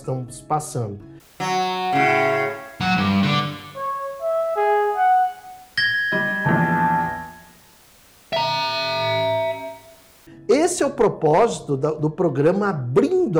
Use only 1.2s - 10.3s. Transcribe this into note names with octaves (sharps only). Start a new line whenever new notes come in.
F#3
A2 C#3
F#3 F#5
G2
D3
C#5
E5
G#4
F#5
G#6 A#6 G7
G3 D#5
A#1 E2 A5
E5 A#5